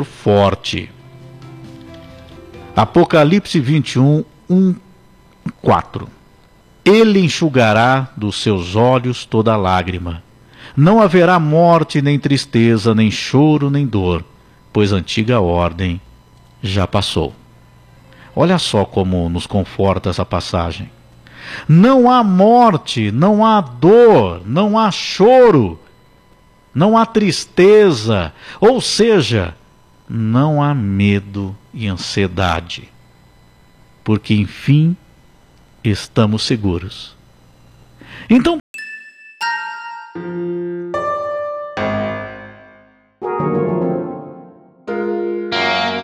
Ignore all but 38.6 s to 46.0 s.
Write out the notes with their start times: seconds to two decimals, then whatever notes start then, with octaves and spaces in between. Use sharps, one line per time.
38.74 A6 E7
39.41 A5 A#5 F6 G6 A#6
40.15 F3
40.94 D5
41.77 G#1
43.22 F#4 G#4 A#4
43.39 D3 D#3 F#3 A#3 C#5
43.54 D3 F3 A3 F4 C#5
43.69 F3
43.82 C4
44.87 G#3 F4 A#4
45.52 F#2 A#3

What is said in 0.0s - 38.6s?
forte. Apocalipse 21, 1, 4. Ele enxugará dos seus olhos toda lágrima. Não haverá morte, nem tristeza, nem choro, nem dor, pois a antiga ordem já passou. Olha só como nos conforta essa passagem. Não há morte, não há dor, não há choro, não há tristeza, ou seja, não há medo e ansiedade, porque enfim estamos seguros. Então,